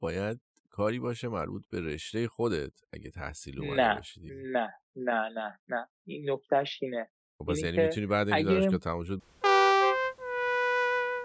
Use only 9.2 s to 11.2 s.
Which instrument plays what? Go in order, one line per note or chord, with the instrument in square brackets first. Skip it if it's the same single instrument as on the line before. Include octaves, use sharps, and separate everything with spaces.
[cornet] G4 [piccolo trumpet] B4
[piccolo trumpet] C5
B4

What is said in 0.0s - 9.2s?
باید کاری باشه مربوط به رشته خودت اگه تحصیل اومده نه نه نه نه نه. این نکتهش اینه. خب یعنی می‌تونی بعد این اگه... که تموم شد